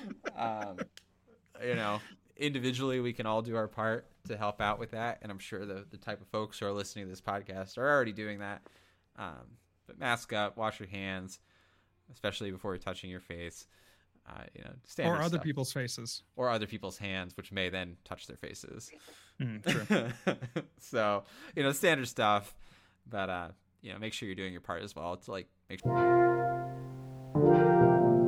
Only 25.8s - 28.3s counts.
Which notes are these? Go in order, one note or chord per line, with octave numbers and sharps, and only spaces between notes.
C3 F4 A#4 F5
D3
F3 G4 A#4 F5 A#5
F3
C3
A#2